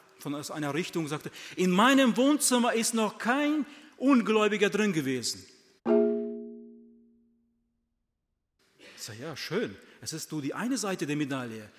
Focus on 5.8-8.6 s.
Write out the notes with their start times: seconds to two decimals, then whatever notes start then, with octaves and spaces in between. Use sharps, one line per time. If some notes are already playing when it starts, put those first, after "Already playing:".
5.86 A#3 F4 G#4 E5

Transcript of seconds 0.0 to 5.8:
von aus einer Richtung sagte, in meinem Wohnzimmer ist noch kein Ungläubiger drin gewesen.